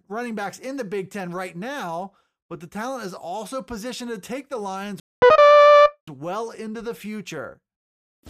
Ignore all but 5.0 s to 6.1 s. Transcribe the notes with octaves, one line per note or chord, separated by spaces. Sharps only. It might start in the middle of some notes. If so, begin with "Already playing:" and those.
B4
D#5
D5